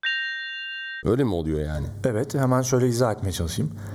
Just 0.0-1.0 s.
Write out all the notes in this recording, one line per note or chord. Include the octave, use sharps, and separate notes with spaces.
G6 A#6 F7